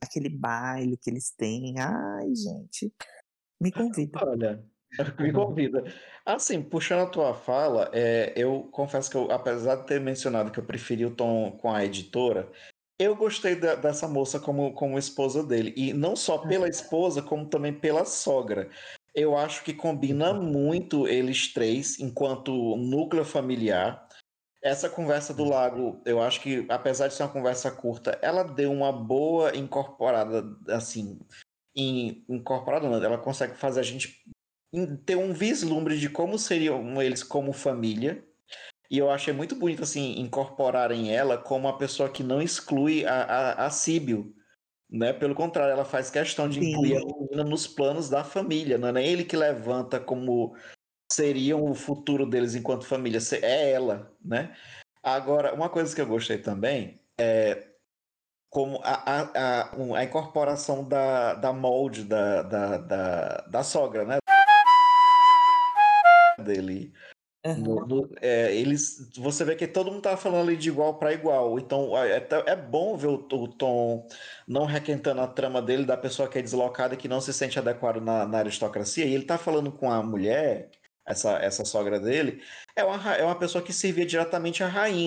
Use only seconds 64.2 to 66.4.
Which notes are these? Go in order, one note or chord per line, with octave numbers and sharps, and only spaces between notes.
G5
G#5
B5
G#5
F5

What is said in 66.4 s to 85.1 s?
dele. Aham. No- no- é, eles, você vê que todo mundo tá falando ali de igual para igual. Então é, é- é bom ver o, o Tom não requentando a trama dele da pessoa que é deslocada e que não se sente adequado na, na aristocracia. E ele tá falando com a mulher, essa, essa sogra dele, é uma, é uma pessoa que servia diretamente a rainha.